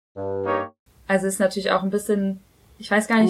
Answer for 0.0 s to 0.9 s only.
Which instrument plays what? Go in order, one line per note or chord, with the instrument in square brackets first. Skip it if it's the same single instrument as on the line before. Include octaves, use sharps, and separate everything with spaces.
[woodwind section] G2
[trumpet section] A#3 D#4 G4 C#5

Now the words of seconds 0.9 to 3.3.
also ist natürlich auch ein bisschen, ich weiß gar nicht.